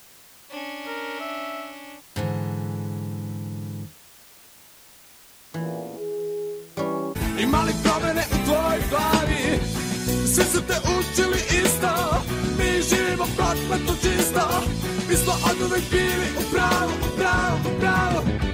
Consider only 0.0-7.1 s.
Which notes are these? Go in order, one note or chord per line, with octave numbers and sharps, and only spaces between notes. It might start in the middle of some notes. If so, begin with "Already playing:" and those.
C#4 D4
A#4
E5
G#2 D3 E3
A1 E2 A#2 E3
G#4
E3 G3 C#4